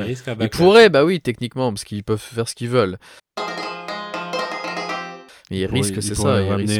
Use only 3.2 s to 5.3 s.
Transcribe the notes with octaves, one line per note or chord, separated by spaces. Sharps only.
F3 G#4
A#4
G#4
F3
G#3
F3
C5
F3 A#4
G#4
F3 A#4
G#4
C4 G4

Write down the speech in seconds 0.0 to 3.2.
risque un Ils pourraient, bah oui, techniquement, parce qu'ils peuvent faire ce qu'ils veulent.